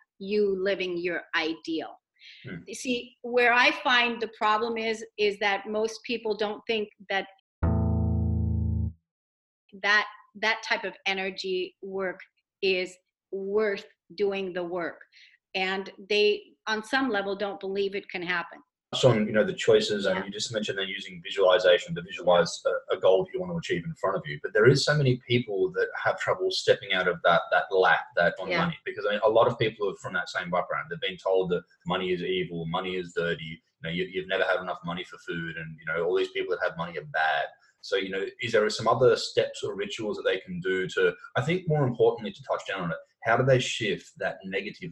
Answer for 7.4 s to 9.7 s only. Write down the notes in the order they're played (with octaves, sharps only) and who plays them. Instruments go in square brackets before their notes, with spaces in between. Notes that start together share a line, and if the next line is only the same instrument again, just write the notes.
[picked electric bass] E2 A2